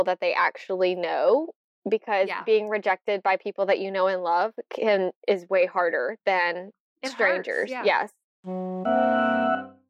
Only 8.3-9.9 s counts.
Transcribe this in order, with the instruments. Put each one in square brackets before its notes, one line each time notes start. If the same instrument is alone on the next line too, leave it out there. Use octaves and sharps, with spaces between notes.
[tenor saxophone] F#3
[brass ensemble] G2 C4 [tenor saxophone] A#3 [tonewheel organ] E5 F#5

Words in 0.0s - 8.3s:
that they actually know because Yeah. being rejected by people that you know and love can is way harder than It hurts, strangers. yeah. Yes.